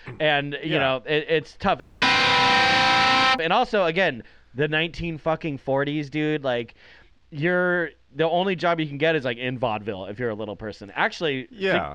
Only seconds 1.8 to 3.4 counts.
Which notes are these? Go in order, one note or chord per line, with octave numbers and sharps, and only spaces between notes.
C4 B4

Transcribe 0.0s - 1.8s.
And you Yeah. know, it, it's tough.